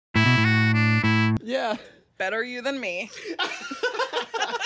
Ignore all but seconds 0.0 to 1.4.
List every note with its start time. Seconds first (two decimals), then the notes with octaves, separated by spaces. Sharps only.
0.15 A2 E4
0.26 B2
0.38 A2
0.45 F#4
0.73 D4
1.03 A2 E4